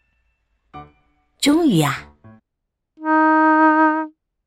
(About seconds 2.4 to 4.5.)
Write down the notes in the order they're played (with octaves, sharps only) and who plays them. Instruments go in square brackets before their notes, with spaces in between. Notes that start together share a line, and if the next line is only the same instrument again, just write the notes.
[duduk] D#4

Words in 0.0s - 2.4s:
终于啊，